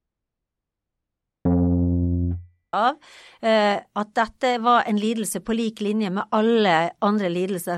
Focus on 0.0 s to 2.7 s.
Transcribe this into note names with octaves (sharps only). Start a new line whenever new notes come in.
F2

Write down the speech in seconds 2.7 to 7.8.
av eh, at dette var en lidelse på lik linje med alle andre lidelser.